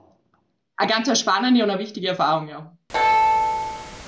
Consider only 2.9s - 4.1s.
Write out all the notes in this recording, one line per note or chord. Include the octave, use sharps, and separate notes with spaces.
B2 A4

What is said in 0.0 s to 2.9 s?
eine ganz spannende und eine wichtige Erfahrung, ja.